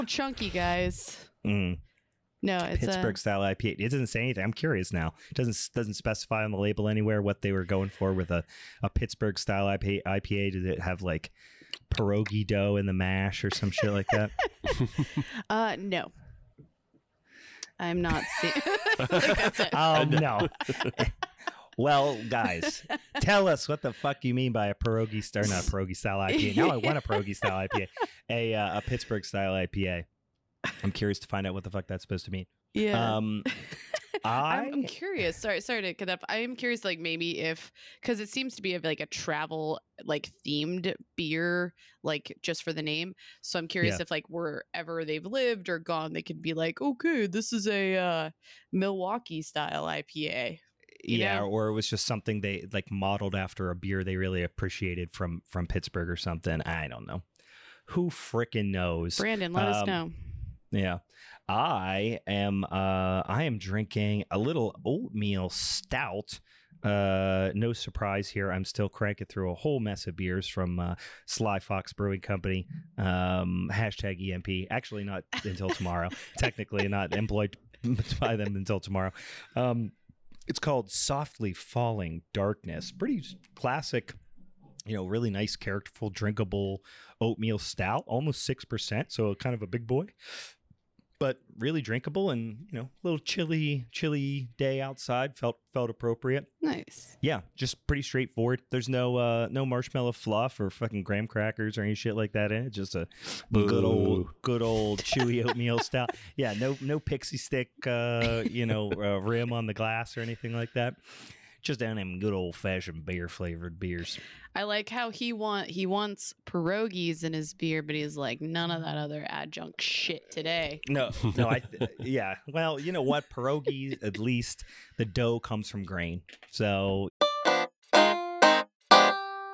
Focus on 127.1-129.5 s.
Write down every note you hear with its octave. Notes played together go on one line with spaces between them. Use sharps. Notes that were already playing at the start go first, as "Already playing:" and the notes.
D5
F3 B3 D4
D#3 G#3 C4 D#4 F4
D#3 G#3 C4 D#4
F3 G#3 B3 D4 G4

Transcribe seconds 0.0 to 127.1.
chunky, guys. mm. No, it's Pittsburgh a, style IPA. It doesn't say anything. I'm curious now. It doesn't doesn't specify on the label anywhere what they were going for with a, a Pittsburgh style IPA, IPA. Did it have like pierogi dough in the mash or some shit like that? uh no. I'm not seeing. That's it. Oh no. well, guys, tell us what the fuck you mean by a pierogi style, not a pierogi style IPA. Now I want a pierogi style IPA, a uh, a Pittsburgh style IPA. I'm curious to find out what the fuck that's supposed to mean. Yeah. Um, I I'm curious. Sorry, sorry to cut up. I am curious, like maybe if because it seems to be a, like a travel like themed beer, like just for the name. So I'm curious Yeah. if like wherever they've lived or gone, they could be like, okay, this is a uh, Milwaukee style IPA. you yeah, know? or it was just something they like modeled after a beer they really appreciated from from Pittsburgh or something. I don't know. Who frickin' knows? Brandon, let us Um, know. Yeah. I am uh I am drinking a little oatmeal stout. Uh no surprise here. I'm still cranking through a whole mess of beers from uh, Sly Fox Brewing Company. Um hashtag EMP. Actually not until tomorrow. Technically not employed by them until tomorrow. Um it's called Softly Falling Darkness. Pretty classic you know, really nice, characterful, drinkable oatmeal stout, almost 6%. So kind of a big boy, but really drinkable and, you know, a little chilly, chilly day outside felt, felt appropriate. Nice. Yeah. Just pretty straightforward. There's no, uh, no marshmallow fluff or fucking graham crackers or any shit like that in it. Just a good old, good old chewy oatmeal style. Yeah. No, no pixie stick, uh, you know, uh, rim on the glass or anything like that. Just down them good old fashioned beer flavored beers. I like how he want he wants pierogies in his beer, but he's like none of that other adjunct shit today. No, no, I yeah. Well, you know what? Pierogi, at least the dough comes from grain. So